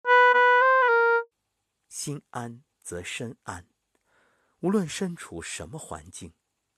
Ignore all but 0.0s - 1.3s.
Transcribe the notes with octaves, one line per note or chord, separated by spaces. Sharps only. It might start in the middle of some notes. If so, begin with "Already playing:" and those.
B4
B4
C5
B4
A#4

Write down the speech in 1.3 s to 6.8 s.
心安则身安，无论身处什么环境，